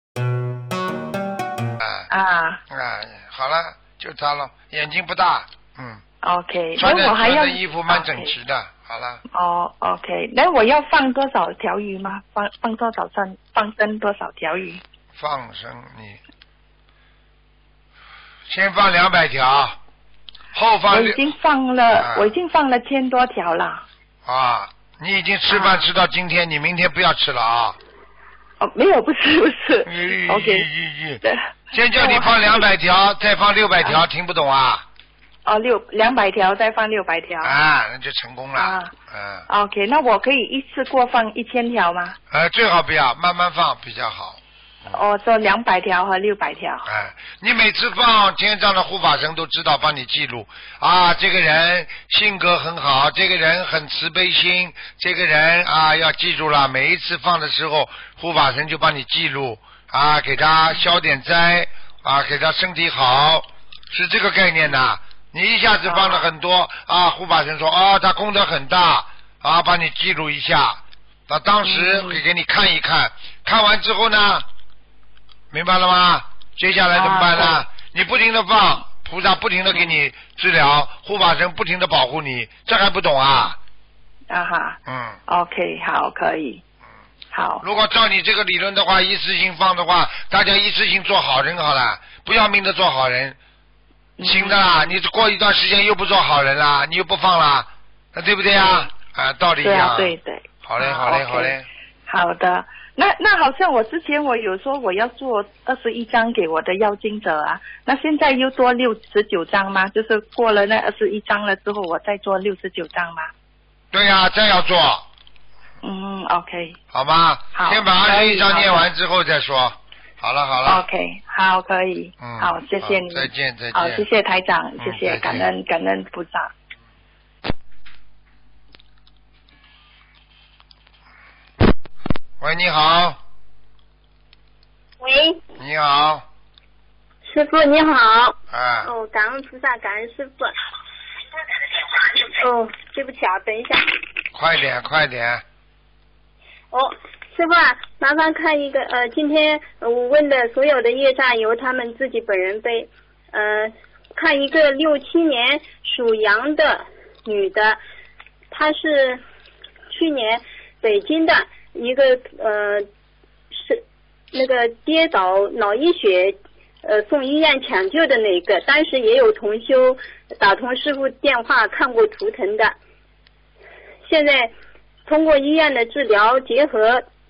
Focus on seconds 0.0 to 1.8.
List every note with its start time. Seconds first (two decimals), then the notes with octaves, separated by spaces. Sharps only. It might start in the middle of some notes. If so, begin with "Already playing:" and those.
0.16 B2
0.71 F#3
0.88 D#2
1.14 G3
1.39 F#4
1.58 A#2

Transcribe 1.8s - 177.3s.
啊。啊。啊，好了，就他了，眼睛不大，嗯，，OK，穿的我还要穿的衣服蛮整齐的，好了，哦，OK，那我要放多少条鱼吗？放放多少生放生多少条鱼？放生你，先放两百条，后放我已经放了，啊。我已经放了千多条了。啊，你已经吃饭吃到今天，你明天不要吃了啊。哦，没有，不吃不是。嗯，OK，对，先叫你放两百条，再放六百条，听不懂啊？哦，六两百条再放六百条。啊，那就成功了。啊 嗯，OK，那我可以一次过放一千条吗？呃，最好不要，慢慢放比较好。哦，说两百条和六百条。哎，你每次放天上的护法神都知道帮你记录啊，这个人性格很好，这个人很慈悲心，这个人啊要记住了，每一次放的时候，护法神就帮你记录啊，给他消点灾啊，给他身体好，是这个概念呐。你一下子放了很多啊，护法神说啊，他功德很大啊，帮你记录一下，那当时会给你看一看，看完之后呢？明白了吗？接下来怎么办呢？啊你不停的放，菩萨不停的给你治疗，护法神不停的保护你，这还不懂啊？啊哈嗯，，OK，好，可以。好。如果照你这个理论的话，一次性放的话，大家一次性做好人好了，不要命的做好人，嗯行的啦。你过一段时间又不做好人啦，你又不放啦，那对不对啊？啊，道理一样。对啊，对对。好嘞，啊好嘞，好嘞。好的，那那好像我之前我有说我要做二十一张给我的妖精者啊，那现在又多六十九张吗？就是过了那二十一张了之后，我再做六十九张吗？对呀、再要做，嗯，OK 好吗？好先把二十一张念完之后再说。好了，好了。OK，好，可以，嗯好，谢谢你，再见再见好，谢谢台长，嗯谢谢，感恩感恩菩萨。喂，你好，喂，你好，师傅你好。啊，哦，感恩菩萨，感恩师傅。哦，对不起啊，等一下。快点，快点，哦，师傅，麻烦看一个呃，今天我问的所有的业障由他们自己本人背。呃，看一个六七年属羊的女的，她是去年北京的一个呃是那个跌倒脑溢血呃送医院抢救的那个，当时也有同修打通师傅电话看过图腾的，现在通过医院的治疗，结合